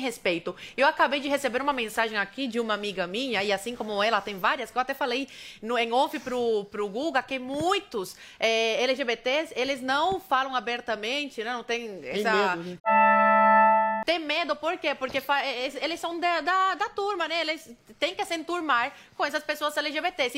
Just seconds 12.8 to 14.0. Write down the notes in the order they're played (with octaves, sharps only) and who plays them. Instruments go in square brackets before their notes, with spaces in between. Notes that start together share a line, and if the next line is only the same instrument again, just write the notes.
[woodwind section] G#3 D5 E5 A5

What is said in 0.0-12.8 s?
respeito. Eu acabei de receber uma mensagem aqui de uma amiga minha, e assim como ela, tem várias, que eu até falei no, em off pro, pro Guga, que muitos eh, é, LGBTs, eles não falam abertamente, né? não tem essa... Tem medo, né?